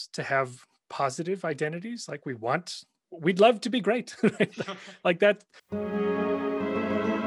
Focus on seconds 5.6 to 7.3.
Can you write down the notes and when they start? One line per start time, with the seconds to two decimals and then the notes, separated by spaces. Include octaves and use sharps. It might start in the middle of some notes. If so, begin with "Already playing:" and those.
5.72 F#3 G#3 C#4 G#4 D#5
5.94 G#3
6.16 A3
6.60 G#3 C#4 E4 C5 E5
6.75 A3
6.90 G#3
7.04 A3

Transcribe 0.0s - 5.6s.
to have positive identities like we want we'd love to be great like that